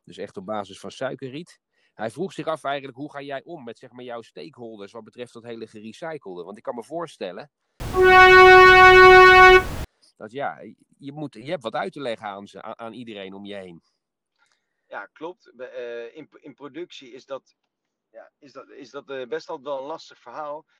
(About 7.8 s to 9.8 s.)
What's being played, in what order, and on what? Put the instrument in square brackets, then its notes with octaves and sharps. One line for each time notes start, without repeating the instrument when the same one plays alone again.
[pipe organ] F#4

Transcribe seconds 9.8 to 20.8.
dat ja, je, moet, je hebt wat uit te leggen aan, ze, aan, iedereen om je heen. Ja, klopt. Eh, in, in productie is dat, ja, is dat, is dat eh, best altijd wel een lastig verhaal.